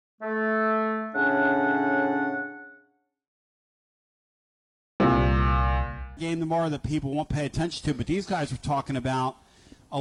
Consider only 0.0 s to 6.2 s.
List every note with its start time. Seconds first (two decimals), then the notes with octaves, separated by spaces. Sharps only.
0.22 A3
1.15 A2 C#3 C#4 D4 F#5
5.00 C2 A#2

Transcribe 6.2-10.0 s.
game tomorrow that people won't pay attention to, but these guys are talking about. A